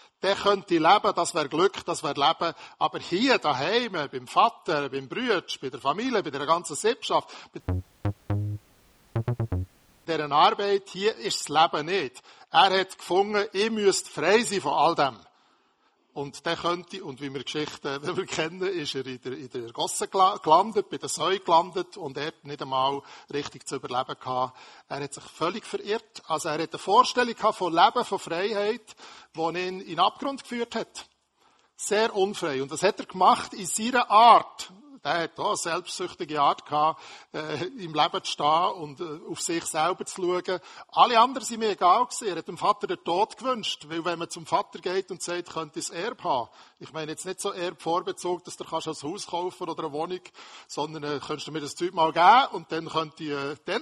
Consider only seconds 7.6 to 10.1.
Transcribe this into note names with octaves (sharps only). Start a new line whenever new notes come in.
F#2
G#2
G#2
A#2
B2
A#2
F#2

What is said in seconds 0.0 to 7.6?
der könnte leben, das wäre Glück, das wäre Leben. Aber hier, daheim, beim Vater, beim Bruder, bei der Familie, bei der ganzen Sippschaft, bei